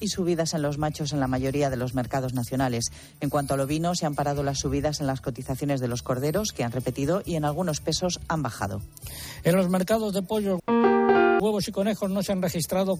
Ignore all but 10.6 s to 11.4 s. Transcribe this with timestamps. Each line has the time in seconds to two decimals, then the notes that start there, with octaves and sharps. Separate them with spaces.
10.68 A#3
10.84 G4
11.09 G4
11.15 F4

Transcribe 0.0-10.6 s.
y subidas en los machos en la mayoría de los mercados nacionales. En cuanto al ovino, se han parado las subidas en las cotizaciones de los corderos, que han repetido, y en algunos pesos han bajado. En los mercados de pollos,